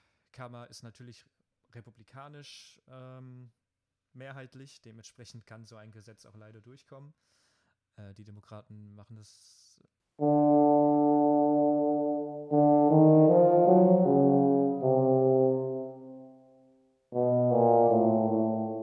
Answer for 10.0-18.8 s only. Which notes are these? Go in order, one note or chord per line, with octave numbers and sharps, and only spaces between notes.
D3
D3
D#3
F3
F#3
C#3
C3
B2
A#2
A2
A2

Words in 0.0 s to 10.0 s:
Kammer ist natürlich republikanisch ähm, mehrheitlich, dementsprechend kann so ein Gesetz auch leider durchkommen. Äh, die Demokraten machen das,